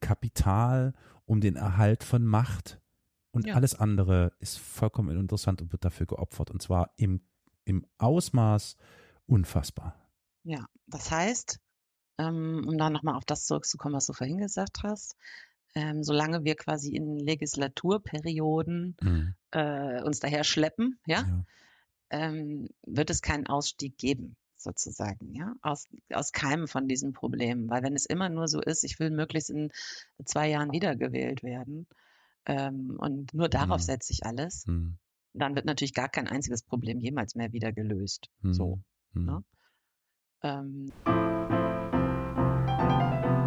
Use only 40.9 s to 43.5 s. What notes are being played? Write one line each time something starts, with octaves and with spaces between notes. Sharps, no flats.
A2 F3 C4 E4 D6
A2 F3 C4 E4
C2 C3 F3 C4
C2 C3 F3 C4
G5
D2 C3 F3 B3 A5
G5
F5
E5
C3 F3 B3